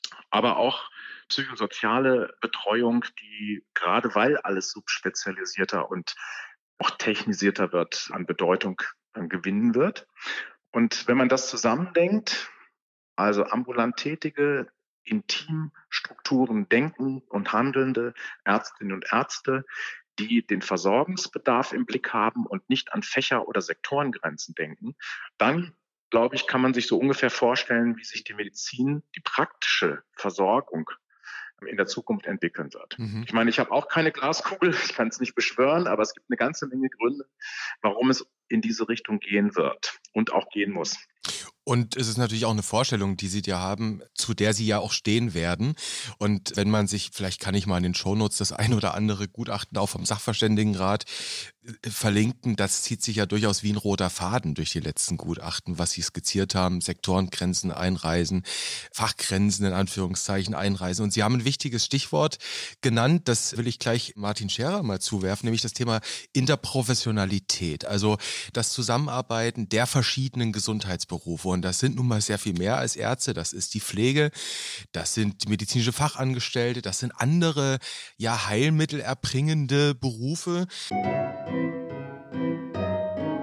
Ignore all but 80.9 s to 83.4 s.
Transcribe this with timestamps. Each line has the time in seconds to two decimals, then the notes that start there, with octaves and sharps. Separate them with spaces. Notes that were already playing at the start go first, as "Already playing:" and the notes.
80.91 F#5
81.04 C#3 E5
81.46 E3 C4
81.89 C#3
82.32 E3 C4
82.74 F#2 D#5
83.17 D#3 A3 C#4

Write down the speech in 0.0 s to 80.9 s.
aber auch psychosoziale Betreuung, die gerade weil alles subspezialisierter und auch technisierter wird, an Bedeutung gewinnen wird. Und wenn man das zusammendenkt, also ambulant tätige, in Teamstrukturen denken und handelnde Ärztinnen und Ärzte, die den Versorgungsbedarf im Blick haben und nicht an Fächer- oder Sektorengrenzen denken, dann glaube ich, kann man sich so ungefähr vorstellen, wie sich die Medizin, die praktische Versorgung in der Zukunft entwickeln wird. Mhm. Ich meine, ich habe auch keine Glaskugel, ich kann es nicht beschwören, aber es gibt eine ganze Menge Gründe, warum es in diese Richtung gehen wird und auch gehen muss. Und es ist natürlich auch eine Vorstellung, die Sie dir haben, zu der Sie ja auch stehen werden. Und wenn man sich, vielleicht kann ich mal in den Shownotes das ein oder andere Gutachten auch vom Sachverständigenrat äh, verlinken, das zieht sich ja durchaus wie ein roter Faden durch die letzten Gutachten, was Sie skizziert haben, Sektorengrenzen einreisen, Fachgrenzen in Anführungszeichen einreisen. Und Sie haben ein wichtiges Stichwort genannt, das will ich gleich Martin Scherer mal zuwerfen, nämlich das Thema Interprofessionalität, also das Zusammenarbeiten der verschiedenen Gesundheitsberufe. Und das sind nun mal sehr viel mehr als Ärzte. Das ist die Pflege, das sind medizinische Fachangestellte, das sind andere, ja, heilmittelerbringende Berufe.